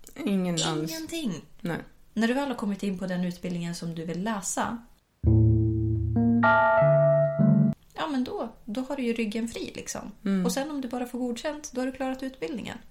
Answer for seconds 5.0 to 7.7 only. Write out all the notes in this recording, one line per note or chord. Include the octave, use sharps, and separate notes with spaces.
D#2 A2
A#3
E5 G#5 A5 D6 F6 A#6
D3 E5
D3 D#3 G3 A3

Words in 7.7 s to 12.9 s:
ja men då, då har du ju ryggen fri liksom. Och sen om du bara får godkänt, då har du klarat utbildningen.